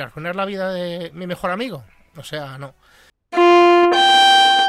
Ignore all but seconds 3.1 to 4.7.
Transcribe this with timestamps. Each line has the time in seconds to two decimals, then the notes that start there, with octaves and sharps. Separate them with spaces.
3.35 F4
3.94 G5